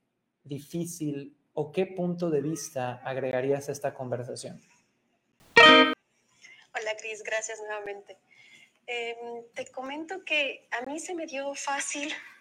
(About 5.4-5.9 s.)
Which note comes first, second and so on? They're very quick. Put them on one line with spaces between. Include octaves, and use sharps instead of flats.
A#4 E5 D#5 D#4 C4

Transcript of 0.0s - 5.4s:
difícil o qué punto de vista agregarías a esta conversación?